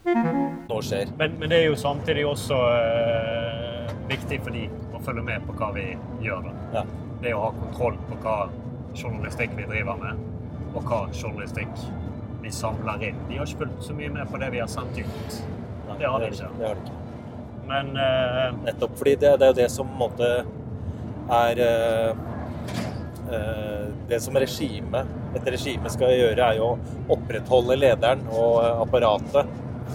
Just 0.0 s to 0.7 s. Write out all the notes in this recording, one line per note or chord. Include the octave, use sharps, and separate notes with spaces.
F4
A#3
E3
C#4